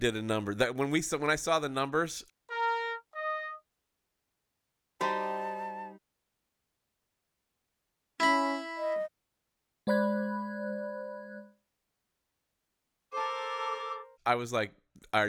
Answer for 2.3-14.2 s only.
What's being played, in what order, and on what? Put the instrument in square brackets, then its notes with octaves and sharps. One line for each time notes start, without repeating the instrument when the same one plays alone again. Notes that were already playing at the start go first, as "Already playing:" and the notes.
[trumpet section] A#4
D#5
[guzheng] G3 D#4 [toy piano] F#4 A#5 [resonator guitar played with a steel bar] G4 C5 D#5 [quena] A5
[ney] C#4 [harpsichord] E4 B5
[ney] D#5
[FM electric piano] G#3 C5 D5 B5 F#6 G#6
[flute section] A4 D6 [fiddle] A#4 C5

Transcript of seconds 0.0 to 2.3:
did a number that when we when I saw the numbers,